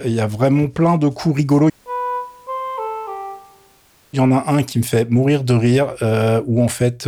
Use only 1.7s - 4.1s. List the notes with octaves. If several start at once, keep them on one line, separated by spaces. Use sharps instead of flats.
B4
C5
A4
G4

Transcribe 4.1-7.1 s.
Il y en a un qui me fait mourir de rire, euh, où en fait,